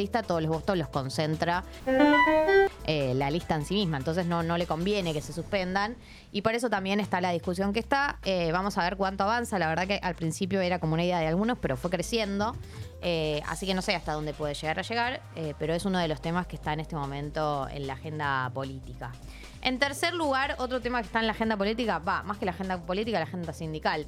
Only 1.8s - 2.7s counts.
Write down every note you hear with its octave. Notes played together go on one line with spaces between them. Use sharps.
C4
D4
B5
D#4
G4